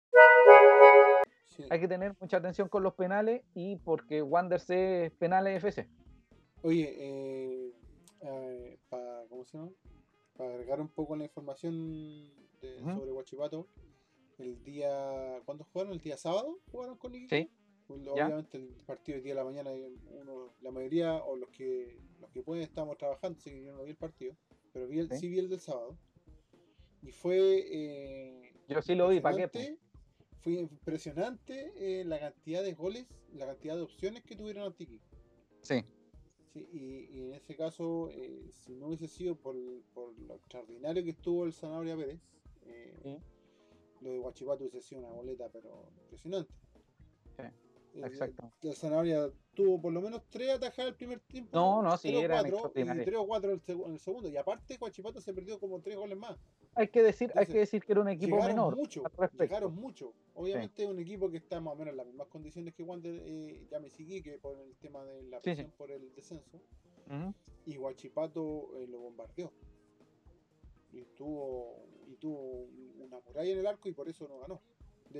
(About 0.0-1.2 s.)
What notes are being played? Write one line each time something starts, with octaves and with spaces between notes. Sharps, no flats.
B4 D#5 A#5
G#4 C#5 F#5 B5
G#4 C#5 F#5 B5